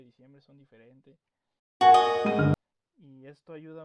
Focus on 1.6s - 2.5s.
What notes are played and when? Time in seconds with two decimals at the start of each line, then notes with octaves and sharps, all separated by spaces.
1.81 F#4 A#4 G#5
1.94 D#5
2.24 G#3 D#7
2.38 G1 F6